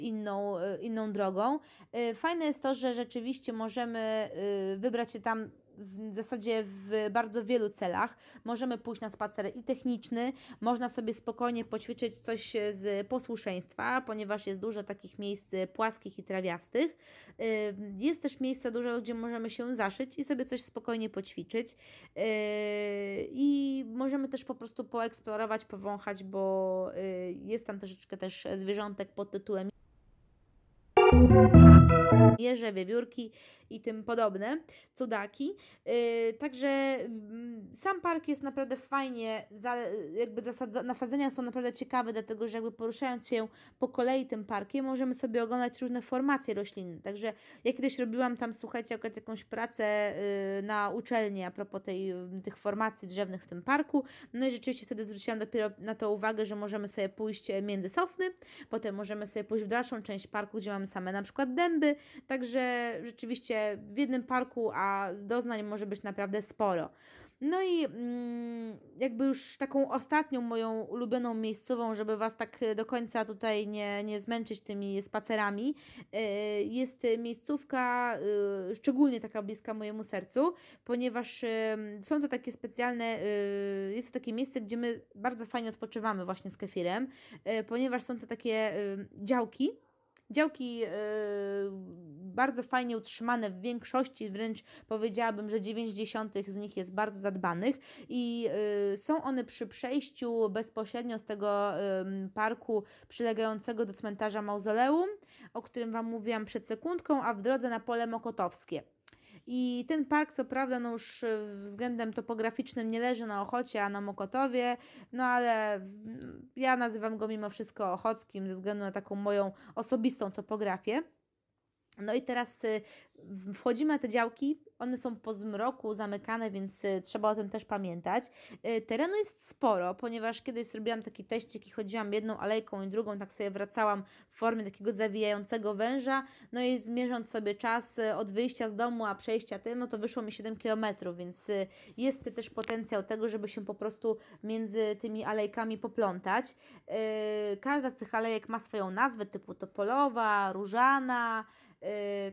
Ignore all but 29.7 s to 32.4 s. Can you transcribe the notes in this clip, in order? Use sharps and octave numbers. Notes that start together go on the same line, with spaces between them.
F#4 G#4 A#4 D6 F6
D#2 B3
A2 F#4 C5
E2 B2 E3 E5
B4 E5
A#2 E4 A4 E5